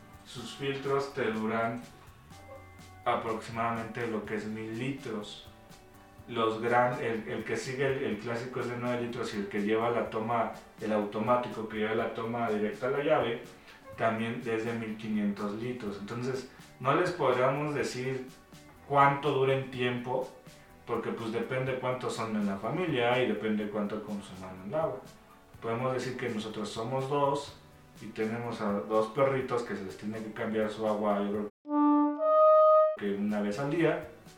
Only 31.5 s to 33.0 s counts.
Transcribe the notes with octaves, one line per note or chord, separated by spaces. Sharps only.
D4
D#5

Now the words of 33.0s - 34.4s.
que una vez al día